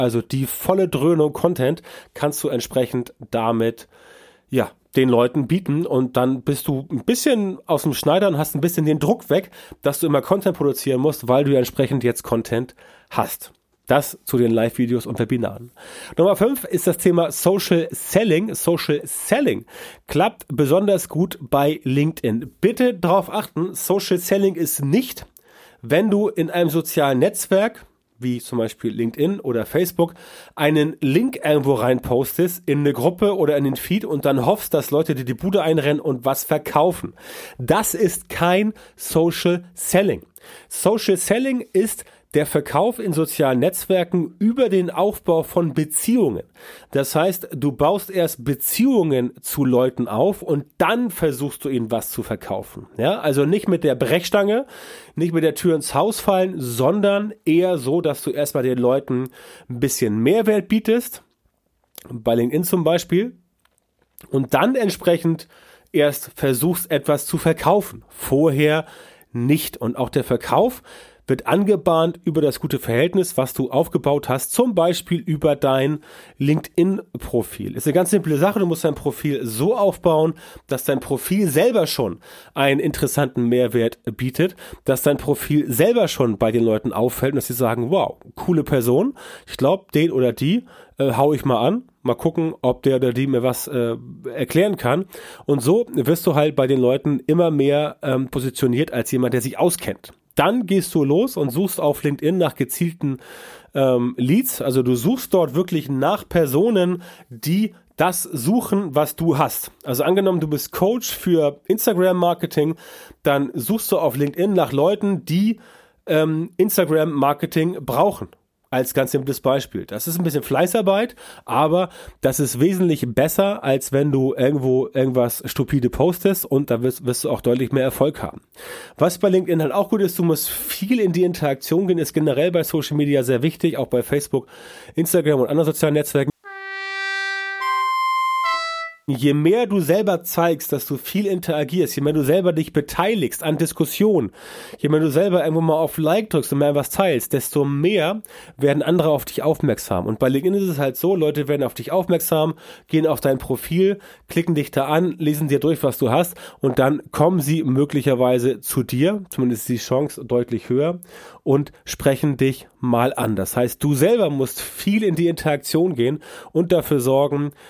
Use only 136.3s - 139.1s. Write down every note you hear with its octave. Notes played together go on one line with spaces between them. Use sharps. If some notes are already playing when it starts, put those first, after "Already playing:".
G4
C6
E5